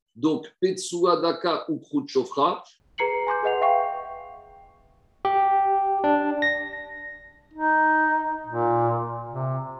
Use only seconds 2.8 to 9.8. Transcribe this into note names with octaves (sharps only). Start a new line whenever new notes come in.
G#4 B4 A#5 C7 C#7 F#7
G#5 C6 D6 G6
G#4 B4 D#5 F#5 F7
E5 F5 G5 C#6 C7
G4
D4
A#6
D#4
A#2
C3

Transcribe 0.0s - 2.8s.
Donc, Petsua Daka ou Krout Chofra.